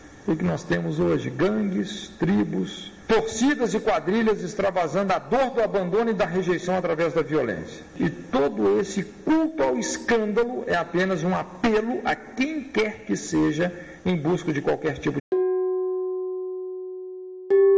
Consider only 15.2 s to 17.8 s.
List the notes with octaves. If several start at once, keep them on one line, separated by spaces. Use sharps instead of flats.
F#4
G4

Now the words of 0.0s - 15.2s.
O que nós temos hoje? Gangues, tribos, torcidas e quadrilhas extravasando a dor do abandono e da rejeição através da violência. E todo esse culto ao escândalo é apenas um apelo a quem quer que seja em busca de qualquer tipo